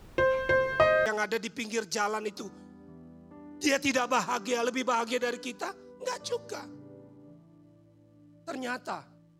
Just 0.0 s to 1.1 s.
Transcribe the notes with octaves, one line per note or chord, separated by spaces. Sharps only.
C5
C5
D#5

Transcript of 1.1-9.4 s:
yang ada di pinggir jalan itu, dia tidak bahagia, lebih bahagia dari kita? Enggak juga. Ternyata